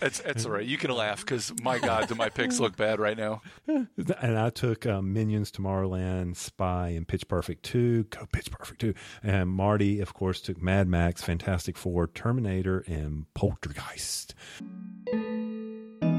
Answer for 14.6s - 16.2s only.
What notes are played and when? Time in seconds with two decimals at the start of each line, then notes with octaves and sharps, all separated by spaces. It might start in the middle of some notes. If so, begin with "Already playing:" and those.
Already playing: F#3 A3 C#4
15.07 B4
15.12 A3 A4
16.02 E3 G#3 B3 D#4 D#5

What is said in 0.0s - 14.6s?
That's that's all right. You can laugh because my God, do my picks look bad right now? And I took um, Minions, Tomorrowland, Spy, and Pitch Perfect 2. Go Pitch Perfect 2. And Marty, of course, took Mad Max, Fantastic Four, Terminator, and Poltergeist.